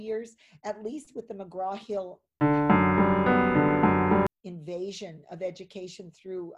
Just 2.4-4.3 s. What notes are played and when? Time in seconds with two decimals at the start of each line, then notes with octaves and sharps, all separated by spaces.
2.41 D3
2.70 F#2
2.98 G3
3.26 B3
3.55 D3
3.83 F#2
4.11 G3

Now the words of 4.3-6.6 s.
invasion of education through